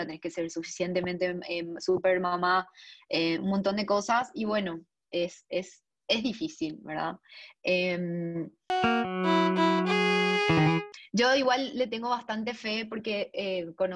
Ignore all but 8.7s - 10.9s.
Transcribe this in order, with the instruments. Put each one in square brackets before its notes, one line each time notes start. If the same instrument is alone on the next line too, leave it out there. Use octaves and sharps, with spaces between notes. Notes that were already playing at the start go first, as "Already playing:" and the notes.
Already playing: [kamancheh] F#4
[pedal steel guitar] A#3
F#3
[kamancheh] E4
E4
G#4
[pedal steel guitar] E3
D#3
E3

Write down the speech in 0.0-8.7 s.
tenés que ser suficientemente eh, super mamá, eh, un montón de cosas, y bueno, es, es, es difícil, ¿verdad? Em,